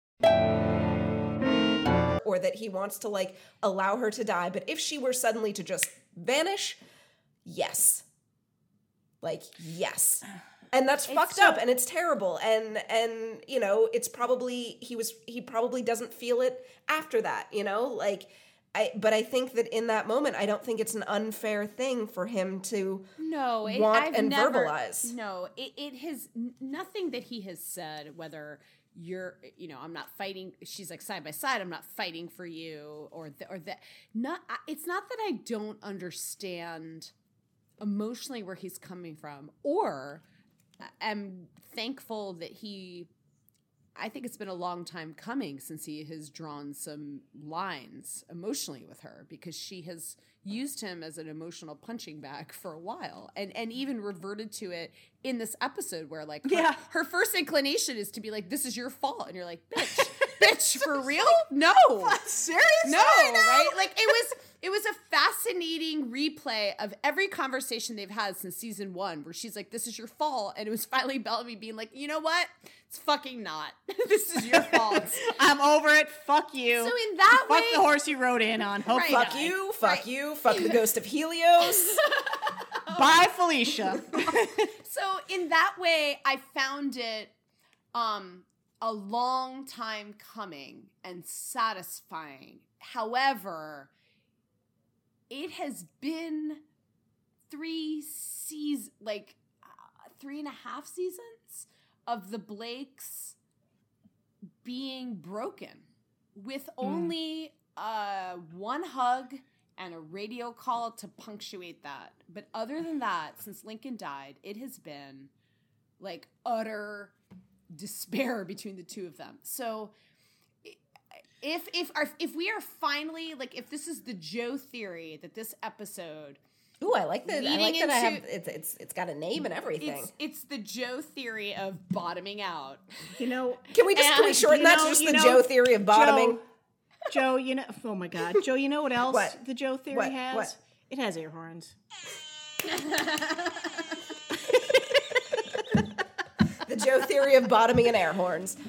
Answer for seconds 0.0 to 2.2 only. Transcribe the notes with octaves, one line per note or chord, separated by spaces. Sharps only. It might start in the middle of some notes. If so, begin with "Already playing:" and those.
F2 A2 D3 E5 G5
D#3 A3 C4 A#4
F2 B2 D5 F#5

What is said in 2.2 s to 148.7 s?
or that he wants to like allow her to die, but if she were suddenly to just vanish, yes. Like yes. And that's fucked up and it's terrible and and you know, it's probably he was he probably doesn't feel it after that, you know? Like I but I think that in that moment I don't think it's an unfair thing for him to no it, want I've and never, verbalize. no it, it has nothing that he has said whether you're you know i'm not fighting she's like side by side i'm not fighting for you or th- or that not it's not that i don't understand emotionally where he's coming from or uh, am thankful that he I think it's been a long time coming since he has drawn some lines emotionally with her because she has used him as an emotional punching bag for a while and and even reverted to it in this episode where like her, Yeah. her first inclination is to be like this is your fault and you're like bitch bitch for real no Seriously? no, right? Like it was it was a fascinating replay of every conversation they've had since season one, where she's like, "This is your fault," and it was finally Bellamy being like, "You know what? It's fucking not. this is your fault." I'm over it. Fuck you. So in that Fuck way- the horse you rode in on. Hope Right. fuck die. you, fuck Right. you, fuck the ghost of Helios. Bye, Felicia. so in that way, I found it um a long time coming and satisfying. However, it has been three seasons, like uh, three and a half seasons of the Blakes being broken with only uh, one hug and a radio call to punctuate that. But other than that, since Lincoln died, it has been like utter despair between the two of them. So if if our, if we are finally like if this is the Jo theory that this episode Ooh, I like that. I Leading like that. I have it's it's it's got a name and everything. it's it's the Jo theory of bottoming out. You know, Can we just can we and, shorten that know- to just the know, Jo theory of bottoming? Jo, Jo, you know, oh my God, Jo, you know what else What? the Jo theory What? has? What? It has air horns. The Jo theory of bottoming and air horns.